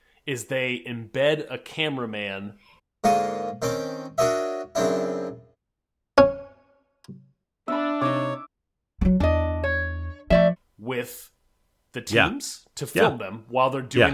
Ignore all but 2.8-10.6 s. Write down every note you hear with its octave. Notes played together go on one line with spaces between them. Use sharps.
G#2 D3 A#3 F4 C#6 D#6
D#3 C4 C#4 D6
D4 F#4 A#4 C#5 D#5 E5
F#2 C#3 C4 D4 E4
C#4
B3 D4 E5 B5
C3 D#4 C#5 D6
F#3 A3
E2 D4 D#5
C#5
F3 A3 D5 E5